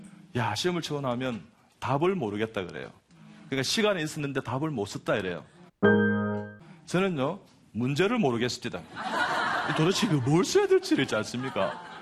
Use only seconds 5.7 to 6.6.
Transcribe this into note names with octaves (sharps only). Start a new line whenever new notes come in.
G#2 G#4 A#4 G6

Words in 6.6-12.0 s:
저는요, 문제를 모르겠습니다. 도대체 뭘 써야 될지를 있지 않습니까?